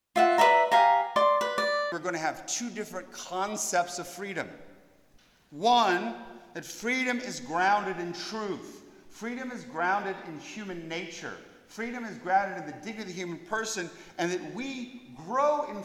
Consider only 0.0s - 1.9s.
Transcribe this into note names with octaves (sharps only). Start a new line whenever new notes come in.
F4 E5 F#5
B4 D5 E5 A#5
G4 F5 G#5 A#5
D5 C6 D6
B4
D5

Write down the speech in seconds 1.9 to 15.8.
are going to have two different concepts of freedom. One, that freedom is grounded in truth, freedom is grounded in human nature. Freedom is grounded in the dignity of the human person, and that we grow in